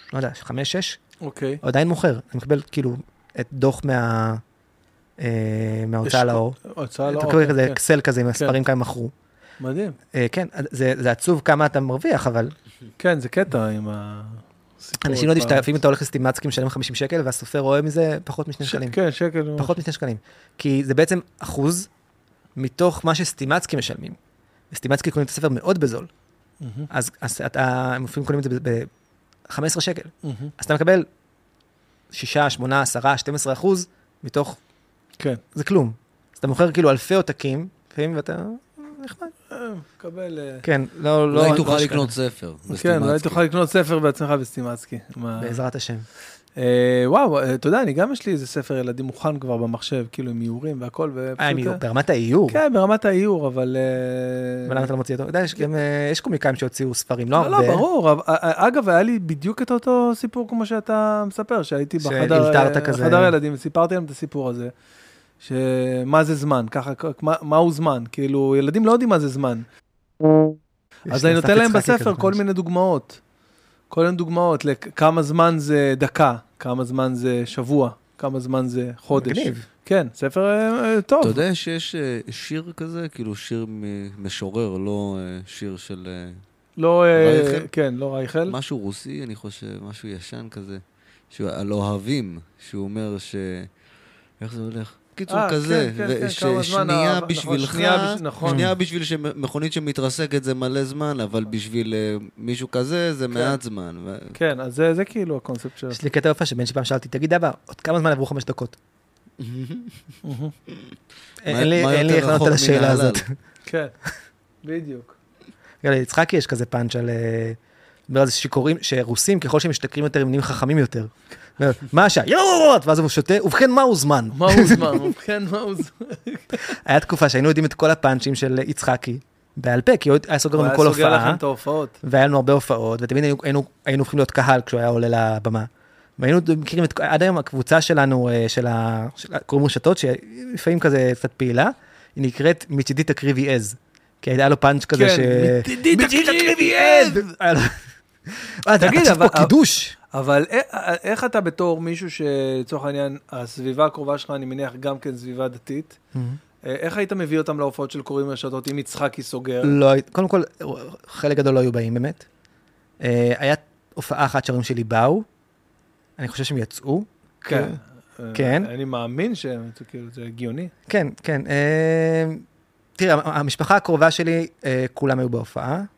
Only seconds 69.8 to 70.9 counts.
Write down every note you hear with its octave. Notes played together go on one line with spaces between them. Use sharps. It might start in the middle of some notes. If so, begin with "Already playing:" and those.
D#3